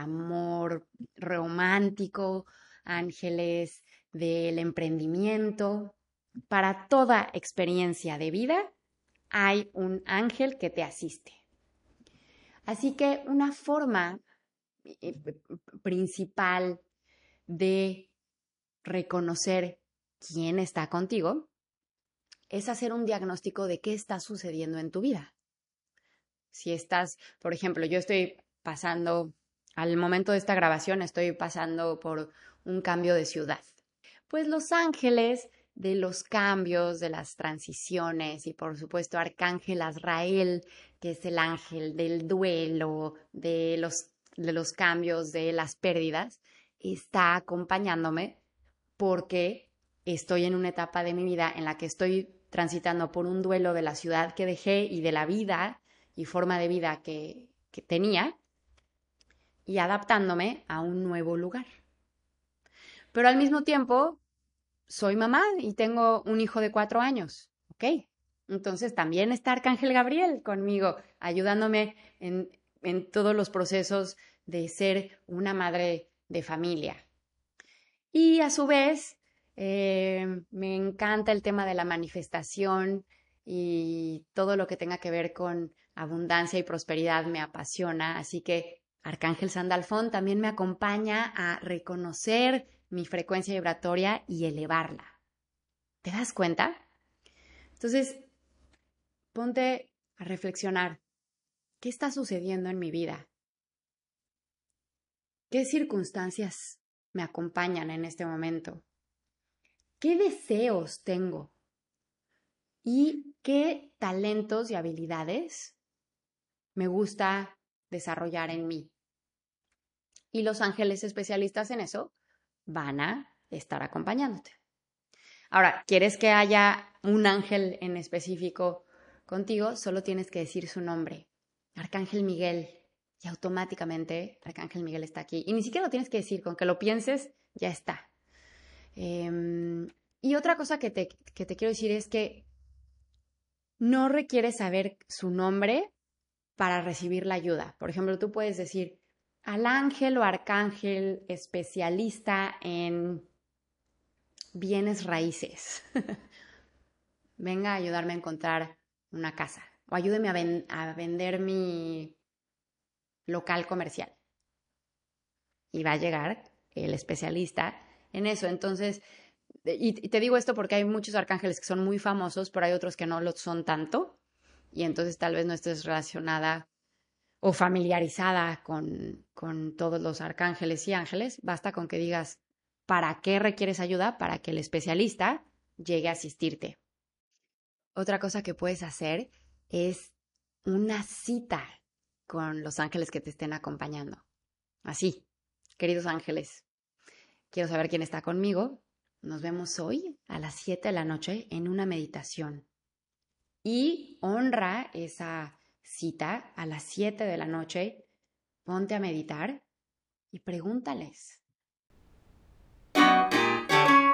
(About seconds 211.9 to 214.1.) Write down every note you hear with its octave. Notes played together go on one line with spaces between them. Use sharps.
F#2 B3 D4 F#4 D#5
A#2 G#3 D#4 G4
D3 D4 G4 C#5
C#4 C#5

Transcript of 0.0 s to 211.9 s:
amor romántico, ángeles del emprendimiento. Para toda experiencia de vida hay un ángel que te asiste. Así que una forma eh, principal de reconocer quién está contigo es hacer un diagnóstico de qué está sucediendo en tu vida. Si estás, por ejemplo, yo estoy pasando, al momento de esta grabación, estoy pasando por un cambio de ciudad. Pues Los Ángeles de los cambios, de las transiciones y por supuesto Arcángel Azrael, que es el ángel del duelo, de los, de los cambios, de las pérdidas, está acompañándome porque estoy en una etapa de mi vida en la que estoy transitando por un duelo de la ciudad que dejé y de la vida y forma de vida que, tenía y adaptándome a un nuevo lugar. Pero al mismo tiempo, soy mamá y tengo un hijo de cuatro años, ¿ok? Entonces también está Arcángel Gabriel conmigo, ayudándome en, todos los procesos de ser una madre de familia. Y a su vez, eh, me encanta el tema de la manifestación y todo lo que tenga que ver con abundancia y prosperidad me apasiona, así que Arcángel Sandalfón también me acompaña a reconocer mi frecuencia vibratoria y elevarla. ¿Te das cuenta? Entonces, ponte a reflexionar. ¿Qué está sucediendo en mi vida? ¿Qué circunstancias me acompañan en este momento? ¿Qué deseos tengo? y qué talentos y habilidades me gusta desarrollar en mí. Y los ángeles especialistas en eso van a estar acompañándote. Ahora, ¿quieres que haya un ángel en específico contigo? Solo tienes que decir su nombre. Arcángel Miguel. Y automáticamente Arcángel Miguel está aquí. Y ni siquiera lo tienes que decir, con que lo pienses, ya está. Em, y otra cosa que te, que te quiero decir es que no requiere saber su nombre para recibir la ayuda. Por ejemplo, tú puedes decir, al ángel o arcángel especialista en bienes raíces. Venga a ayudarme a encontrar una casa o ayúdeme a, vender mi local comercial. Y va a llegar el especialista en eso. Entonces, y te digo esto porque hay muchos arcángeles que son muy famosos, pero hay otros que no lo son tanto. Y entonces tal vez no estés relacionada o familiarizada con, con todos los arcángeles y ángeles. Basta con que digas para qué requieres ayuda para que el especialista llegue a asistirte. Otra cosa que puedes hacer es una cita con los ángeles que te estén acompañando. Así, queridos ángeles, quiero saber quién está conmigo. Nos vemos hoy a las 7 de la noche en una meditación. Y honra esa cita a las 7 de la noche, ponte a meditar y pregúntales,